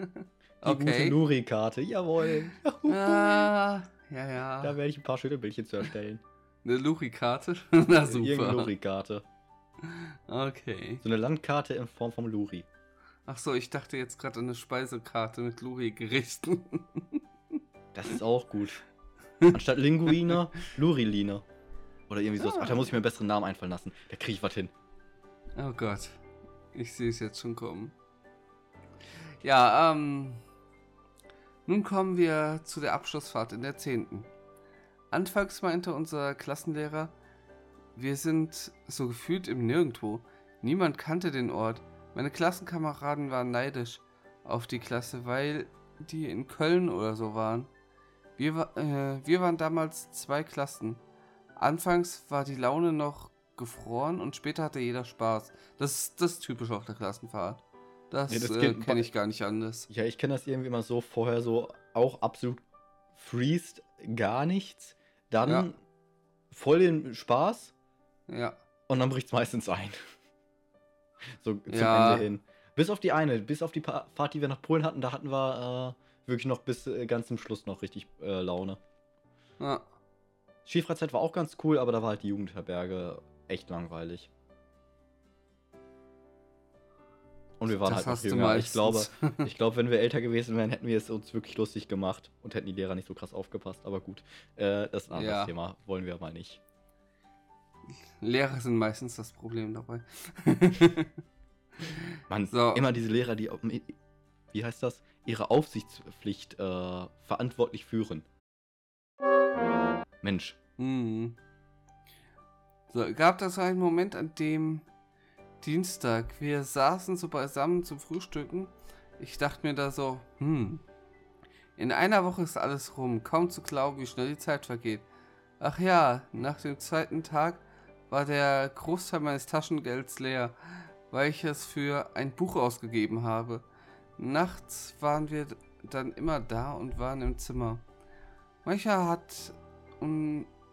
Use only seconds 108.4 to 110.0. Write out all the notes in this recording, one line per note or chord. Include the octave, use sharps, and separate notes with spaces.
C4 G4 C#5
E2 F3 A#3